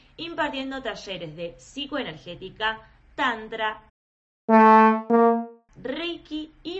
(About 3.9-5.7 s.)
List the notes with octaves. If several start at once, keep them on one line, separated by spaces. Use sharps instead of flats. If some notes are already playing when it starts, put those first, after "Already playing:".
A3
A#3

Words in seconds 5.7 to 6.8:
reiki y